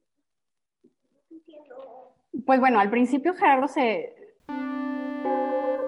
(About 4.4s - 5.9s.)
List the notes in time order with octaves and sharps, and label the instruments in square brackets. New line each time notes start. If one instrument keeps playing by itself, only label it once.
[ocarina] C4 [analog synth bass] D4
[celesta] F#4 G#5 [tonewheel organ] C5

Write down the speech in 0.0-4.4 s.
Pues bueno, al principio Gerardo se